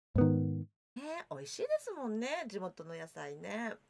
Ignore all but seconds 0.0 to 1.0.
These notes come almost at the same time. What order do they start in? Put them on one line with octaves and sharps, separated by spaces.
G#2 B3 D#3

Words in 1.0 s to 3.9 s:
え美味しいですもんね地元の野菜ね。